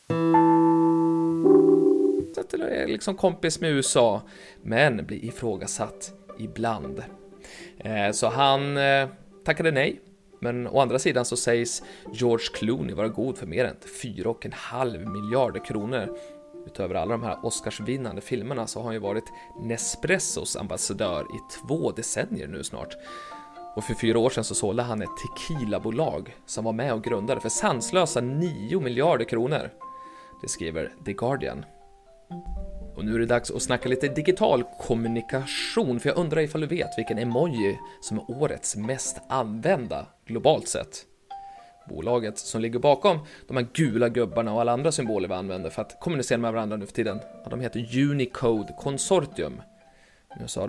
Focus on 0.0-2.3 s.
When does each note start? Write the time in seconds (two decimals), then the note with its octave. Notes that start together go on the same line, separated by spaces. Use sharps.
0.10 E3
0.34 A5
1.44 D4 F#4 G4